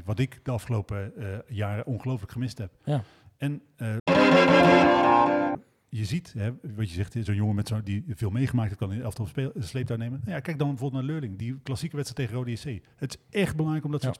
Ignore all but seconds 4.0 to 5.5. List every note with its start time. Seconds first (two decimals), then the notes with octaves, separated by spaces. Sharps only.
4.07 F2
4.15 G2 C4
4.31 F2
4.48 F2 D4
4.60 F2 F4
4.72 D4
4.81 G2 F4
4.95 D4
5.03 A#2 F4
5.19 D4
5.26 G2